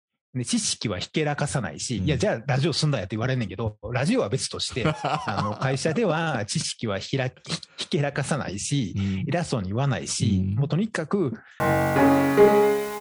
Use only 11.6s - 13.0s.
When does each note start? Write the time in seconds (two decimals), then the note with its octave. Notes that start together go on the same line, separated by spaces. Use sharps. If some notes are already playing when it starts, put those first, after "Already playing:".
Already playing: F#1
11.96 C#3
12.37 G#3